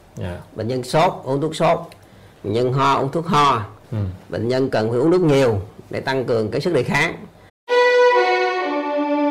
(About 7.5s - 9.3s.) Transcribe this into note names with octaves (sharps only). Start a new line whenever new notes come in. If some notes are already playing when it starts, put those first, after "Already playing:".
B4
F#4
D4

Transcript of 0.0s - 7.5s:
Yeah. Dạ. Bệnh nhân sốt, uống thuốc sốt. Bệnh nhân ho, uống thuốc ho. Ừ. Bệnh nhân cần phải uống nước nhiều để tăng cường cái sức đề kháng